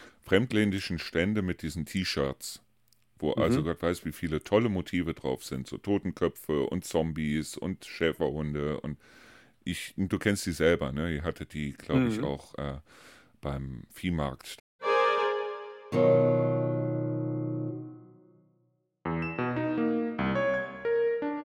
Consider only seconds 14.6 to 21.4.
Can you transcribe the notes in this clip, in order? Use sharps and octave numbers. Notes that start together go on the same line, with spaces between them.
G#4 A#4 C5 D5 G#5
B2 D#3 F3 F#3
E2
E7
B2
D#4
A#3
C2
C#5
G#6
A#4
D4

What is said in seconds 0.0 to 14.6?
fremdländischen Stände mit diesen T-Shirts, wo mhm. also Gott weiß, wie viele tolle Motive drauf sind. So Totenköpfe und Zombies und Schäferhunde und ich, du kennst die selber, ne? Ihr hattet die, glaube ich, mhm. auch äh, beim Viehmarkt.